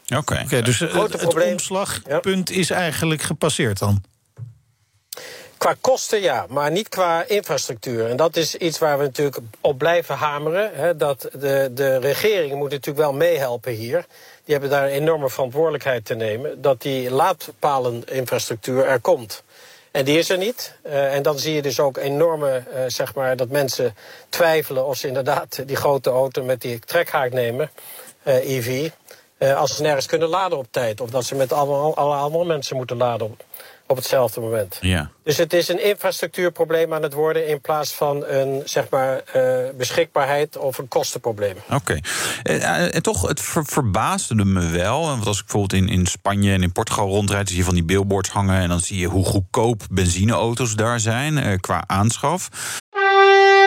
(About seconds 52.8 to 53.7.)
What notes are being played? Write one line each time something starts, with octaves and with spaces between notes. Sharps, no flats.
G4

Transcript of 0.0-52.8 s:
Oké. Oké, dus Grote het probleem- omslagpunt is eigenlijk gepasseerd dan. Qua kosten ja, maar niet qua infrastructuur. En dat is iets waar we natuurlijk op blijven hameren. Hè, dat de, de regering moet natuurlijk wel meehelpen hier. Die hebben daar een enorme verantwoordelijkheid te nemen. Dat die laadpaleninfrastructuur er komt. En die is er niet. Uh, en dan zie je dus ook enorme, uh, zeg maar, dat mensen twijfelen of ze inderdaad die grote auto met die trekhaak nemen, EV. als ze nergens kunnen laden op tijd. Of dat ze met allemaal, alle andere mensen moeten laden op, op hetzelfde moment. Ja. Dus het is een infrastructuurprobleem aan het worden in plaats van een zeg maar, uh, beschikbaarheid of een kostenprobleem. Oké. Okay. En, en, toch, het ver, verbaasde me wel. Want als ik bijvoorbeeld in, in Spanje en in Portugal rondrijd, zie je van die billboards hangen. En dan zie je hoe goedkoop benzineauto's daar zijn uh, qua aanschaf.